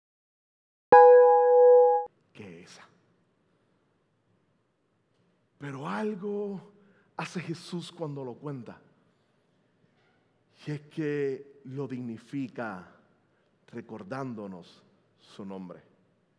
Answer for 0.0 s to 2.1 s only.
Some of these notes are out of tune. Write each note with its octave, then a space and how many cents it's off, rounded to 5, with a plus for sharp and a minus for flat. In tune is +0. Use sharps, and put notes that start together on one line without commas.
B4 +0 G#5 -10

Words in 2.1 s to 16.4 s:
que esa. Pero algo hace Jesús cuando lo cuenta. Y es que lo dignifica recordándonos su nombre.